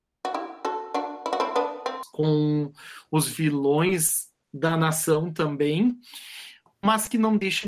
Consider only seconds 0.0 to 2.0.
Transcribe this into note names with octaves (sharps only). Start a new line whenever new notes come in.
F#4
E4 G4
F#4 A4
D4 F#4
E4
F#4
C4 E4
B3 D4
C4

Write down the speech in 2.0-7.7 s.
com os vilões da nação também, mas que não deixa